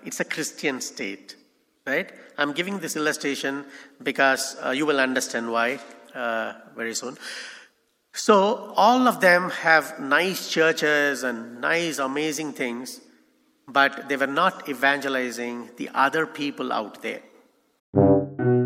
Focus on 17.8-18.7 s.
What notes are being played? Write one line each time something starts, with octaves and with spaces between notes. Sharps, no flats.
G2 C#3
B2